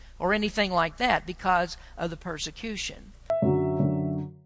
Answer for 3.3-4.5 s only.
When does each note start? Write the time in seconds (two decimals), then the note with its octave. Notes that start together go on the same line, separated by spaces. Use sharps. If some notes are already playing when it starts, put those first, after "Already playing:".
Already playing: E5
3.42 F#2 D3 F#3
3.80 F#2 D3 F#3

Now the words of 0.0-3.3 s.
or anything like that because of the persecution.